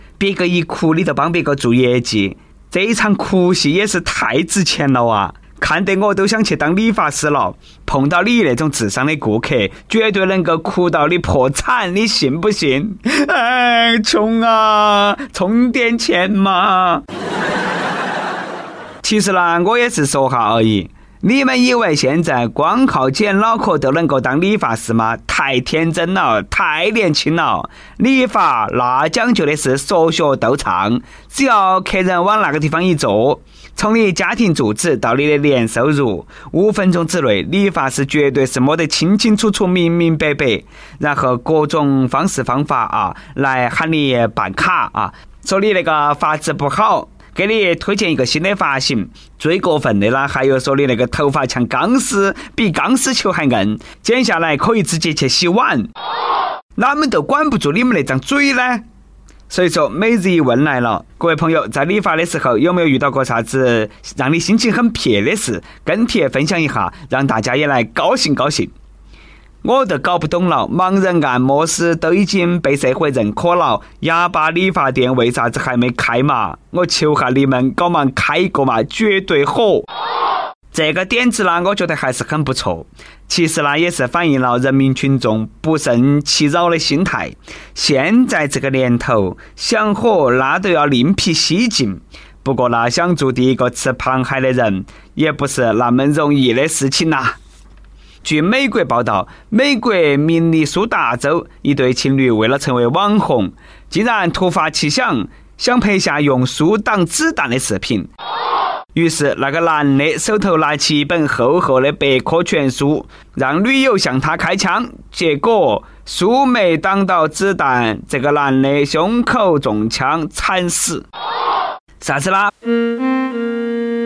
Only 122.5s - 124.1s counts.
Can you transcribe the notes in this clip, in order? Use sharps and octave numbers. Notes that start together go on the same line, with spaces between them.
A#3
C4
A#3